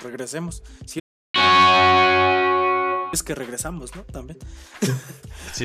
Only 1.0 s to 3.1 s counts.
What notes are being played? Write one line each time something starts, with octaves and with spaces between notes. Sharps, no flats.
C#4 F#4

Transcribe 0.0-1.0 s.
regresemos. Si